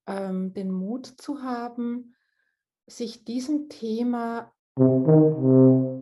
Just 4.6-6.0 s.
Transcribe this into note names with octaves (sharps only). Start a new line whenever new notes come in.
C3
D#3
C3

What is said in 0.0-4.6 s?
ähm, den Mut zu haben, sich diesem Thema